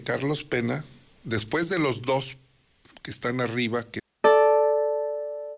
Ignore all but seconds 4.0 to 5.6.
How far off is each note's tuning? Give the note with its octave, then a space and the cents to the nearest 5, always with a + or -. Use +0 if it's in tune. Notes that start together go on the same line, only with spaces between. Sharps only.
A4 -5 D5 +0